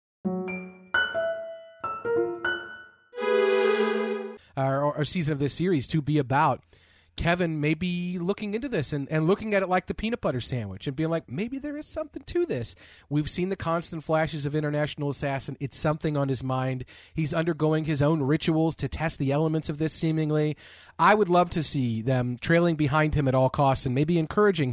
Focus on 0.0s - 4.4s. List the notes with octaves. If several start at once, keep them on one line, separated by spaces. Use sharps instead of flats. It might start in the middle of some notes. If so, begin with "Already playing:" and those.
F#3
D7
F#6
E5
E6
A#4
F4
F#6
A3 G4 G#4 B4